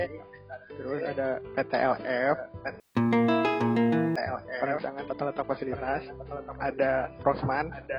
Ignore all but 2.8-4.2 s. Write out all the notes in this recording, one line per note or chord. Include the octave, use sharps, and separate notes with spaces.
A#2
A#3
E4
G#4
A#2
A#3
E3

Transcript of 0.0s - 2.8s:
Terus ada PTLF,